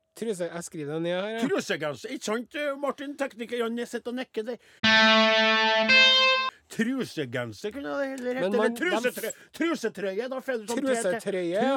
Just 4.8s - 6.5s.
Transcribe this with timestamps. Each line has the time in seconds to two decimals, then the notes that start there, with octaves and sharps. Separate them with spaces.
4.84 A3
5.90 C5